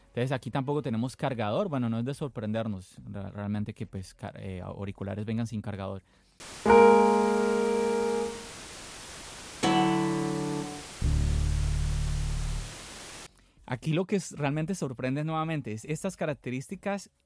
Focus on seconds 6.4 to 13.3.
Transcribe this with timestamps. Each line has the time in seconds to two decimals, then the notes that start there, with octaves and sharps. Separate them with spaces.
6.66 G#3 A#3 A#4
9.63 D3 F#3 E4
11.02 D1 D2